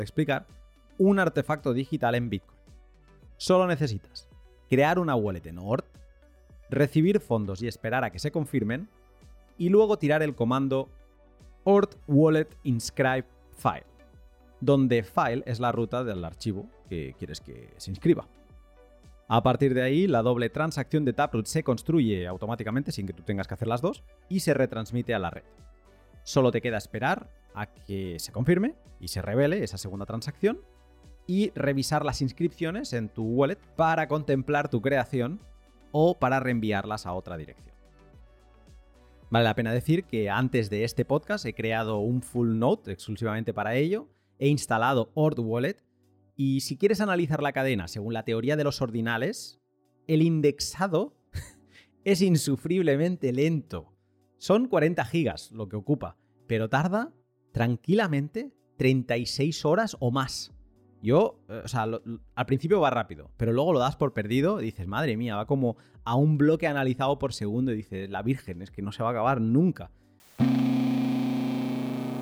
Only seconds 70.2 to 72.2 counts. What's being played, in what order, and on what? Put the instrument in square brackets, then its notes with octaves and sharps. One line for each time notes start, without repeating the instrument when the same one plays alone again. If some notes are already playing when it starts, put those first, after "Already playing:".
[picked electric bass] C3 A#3 C4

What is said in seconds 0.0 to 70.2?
explicar, un artefacto digital en Bitcoin. Solo necesitas crear una wallet en ORT, recibir fondos y esperar a que se confirmen, y luego tirar el comando ort wallet inscribe file, donde file es la ruta del archivo que quieres que se inscriba. A partir de ahí, la doble transacción de Taproot se construye automáticamente sin que tú tengas que hacer las dos y se retransmite a la red. Solo te queda esperar a que se confirme y se revele esa segunda transacción y revisar las inscripciones en tu wallet para contemplar tu creación o para reenviarlas a otra dirección. Vale la pena decir que antes de este podcast he creado un full note exclusivamente para ello, he instalado Ord Wallet y si quieres analizar la cadena según la teoría de los ordinales, el indexado es insufriblemente lento. Son 40 gigas lo que ocupa, pero tarda tranquilamente 36 horas o más. Yo, eh, o sea, al principio va rápido, pero luego lo das por perdido y dices, madre mía, va como a un bloque analizado por segundo y dices, la Virgen, es que no se va a acabar nunca.